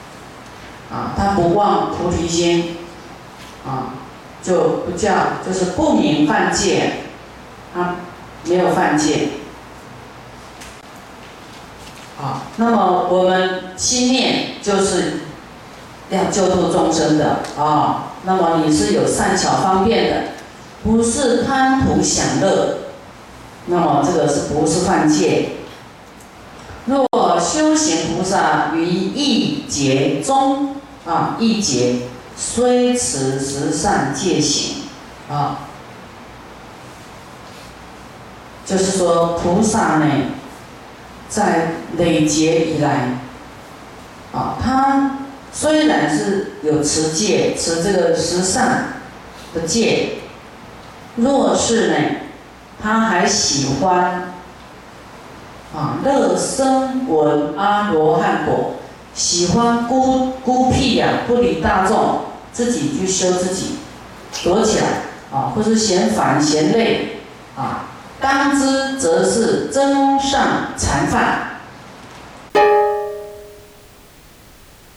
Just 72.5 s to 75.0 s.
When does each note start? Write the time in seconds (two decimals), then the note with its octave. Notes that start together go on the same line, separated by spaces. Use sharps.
72.55 G#4 D5 D#5 G#5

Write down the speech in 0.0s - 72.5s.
疑，啊，他不忘菩提心，啊，就不叫就是不明犯戒，他没有犯戒，啊，那么我们心念就是要救度众生的啊，那么你是有善巧方便的，不是贪图享乐，那么这个是不是犯戒？若修行菩萨于一劫中啊，一劫虽持十善戒行啊，就是说菩萨呢，在累劫以来啊，他虽然是有持戒，持这个十善的戒，若是呢，他还喜欢。啊，乐生闻阿罗汉果，喜欢孤孤僻呀，不理大众，自己去修自己，躲起来啊，或是嫌烦嫌累啊，当知则是真上禅犯，